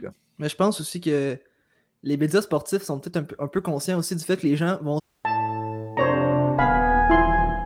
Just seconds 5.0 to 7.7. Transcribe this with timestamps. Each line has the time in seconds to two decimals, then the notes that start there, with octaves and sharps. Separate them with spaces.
5.25 A2 A5
5.97 F2 C3 D4 C5 C#5 A#5
6.59 D#1 B3 F5 G#5 B5
7.10 E3 F3 E4 C6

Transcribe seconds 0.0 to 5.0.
Là. Mais je pense aussi que les médias sportifs sont peut-être un, peu conscients aussi du fait que les gens vont